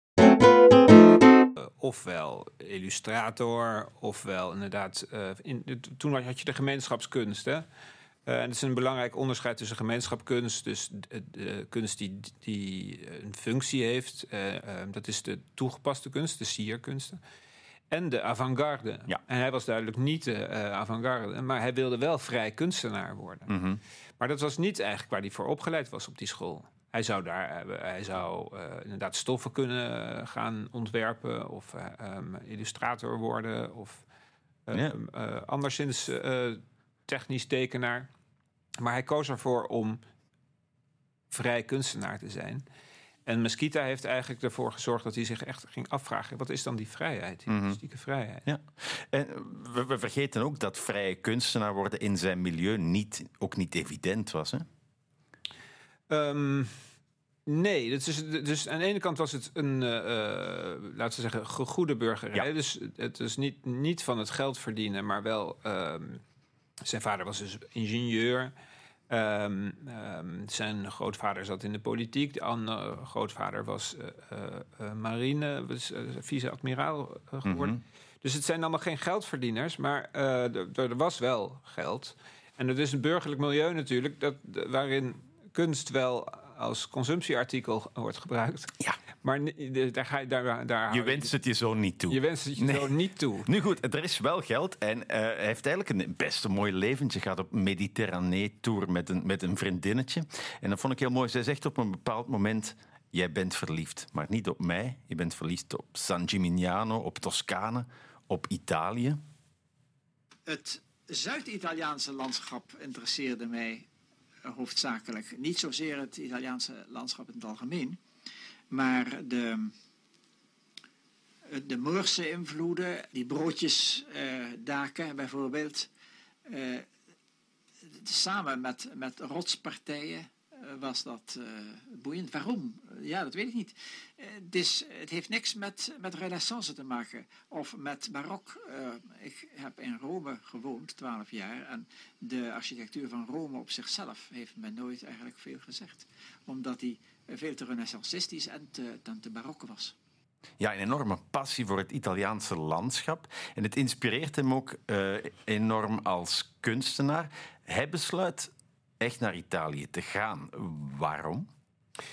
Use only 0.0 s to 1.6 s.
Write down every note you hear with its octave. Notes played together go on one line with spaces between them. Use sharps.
F#3 A3 A#3 C4 C#4
B3 F4 B4
C4 G#4
F3 A3 D#4
C4 D#4 F#4 A4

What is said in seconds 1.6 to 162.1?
ofwel illustrator, ofwel inderdaad. in, toen had je de gemeenschapskunst. Hè? Eh, en dat is een belangrijk onderscheid tussen gemeenschapkunst, dus de, de kunst die, die een functie heeft. eh, eh, dat is de toegepaste kunst, de sierkunsten. En de avant-garde. Ja. En hij was duidelijk niet de eh, avant-garde, maar hij wilde wel vrij kunstenaar worden. Maar dat was niet eigenlijk waar hij voor opgeleid was op die school. Hij zou daar eh, hij zou, eh, inderdaad stoffen kunnen gaan ontwerpen of eh, ehm, illustrator worden of eh, Ja. eh, anderszins eh, technisch tekenaar. Maar hij koos ervoor om vrij kunstenaar te zijn. En Mesquita heeft eigenlijk ervoor gezorgd dat hij zich echt ging afvragen: wat is dan die vrijheid, die artistieke vrijheid? Ja. En we, we vergeten ook dat vrije kunstenaar worden in zijn milieu niet, ook niet evident was. Hè? Ehm, nee, dat is, dus aan de ene kant was het een, eh, eh, laten we zeggen, ge- goede burgerij. Ja. Dus het is niet, niet van het geld verdienen, maar wel. ehm, zijn vader was dus ingenieur. Ehm, ehm, zijn grootvader zat in de politiek. De andere grootvader was eh, eh, eh, marine, was vice-admiraal geworden. Dus het zijn allemaal geen geldverdieners, maar er was wel geld. En het is een burgerlijk milieu natuurlijk, dat, waarin kunst wel als consumptieartikel wordt gebruikt. Ja. Maar daar ga je daar, daar Je wenst het je zo niet toe. je wenst het je Nee. zo niet toe. Nu goed, er is wel geld en eh, hij heeft eigenlijk een best een mooi leventje. Gaat op Mediterranee-tour met een, met een vriendinnetje. En dat vond ik heel mooi. Zij zegt op een bepaald moment... Jij bent verliefd, maar niet op mij. Je bent verliefd op San Gimignano, op Toscane, op Italië. Het Zuid-Italiaanse landschap interesseerde mij hoofdzakelijk. Niet zozeer het Italiaanse landschap in het algemeen, maar de, eh, de Moorse invloeden, die broodjesdaken bijvoorbeeld. eh, samen met, met rotspartijen eh, was dat eh, boeiend. Waarom? Ja, dat weet ik niet. Eh, het, heeft niks met, met renaissance te maken of met barok. Eh, ik heb in Rome gewoond, twaalf jaar, en de architectuur van Rome op zichzelf heeft me nooit eigenlijk veel gezegd. Omdat die veel te renaissancistisch en te, dan te barok was. Ja, een enorme passie voor het Italiaanse landschap. En het inspireert hem ook eh, enorm als kunstenaar. Hij besluit echt naar Italië te gaan. Waarom?